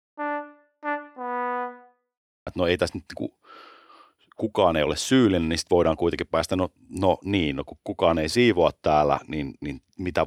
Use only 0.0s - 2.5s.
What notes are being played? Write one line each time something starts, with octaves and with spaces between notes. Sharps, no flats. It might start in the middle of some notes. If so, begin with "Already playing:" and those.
D4
D4
B3